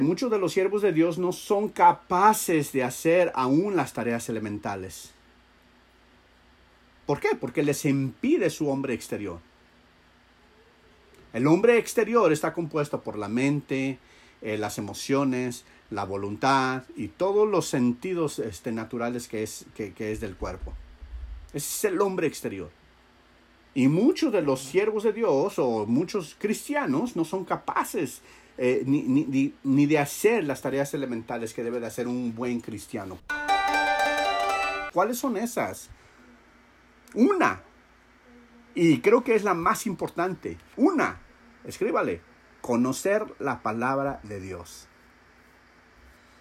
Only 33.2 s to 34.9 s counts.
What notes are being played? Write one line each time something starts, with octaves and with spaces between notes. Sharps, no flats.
D4
G4 G5
D4
G5
D4
G5
D4
G5
G4 F5
G4 D5
E5
D4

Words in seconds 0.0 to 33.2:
Muchos de los siervos de Dios no son capaces de hacer aún las tareas elementales. ¿Por qué? Porque les impide su hombre exterior. El hombre exterior está compuesto por la mente, eh, las emociones, la voluntad y todos los sentidos este, naturales que es, que es del cuerpo. Ese es el hombre exterior. Y muchos de los siervos de Dios o muchos cristianos no son capaces eh, ni, de hacer las tareas elementales que debe de hacer un buen cristiano.